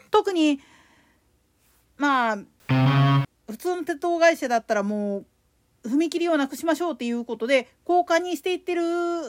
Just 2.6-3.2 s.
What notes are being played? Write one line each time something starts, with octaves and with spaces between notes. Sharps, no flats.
C3
C#3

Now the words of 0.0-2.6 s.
特に、まあ、